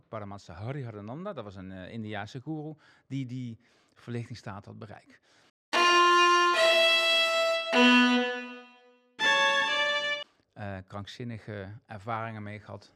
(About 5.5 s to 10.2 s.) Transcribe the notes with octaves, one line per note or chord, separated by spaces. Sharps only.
F4
E5
B3
C#5 A5
D5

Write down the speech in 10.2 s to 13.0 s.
Uh, krankzinnige ervaringen mee gehad.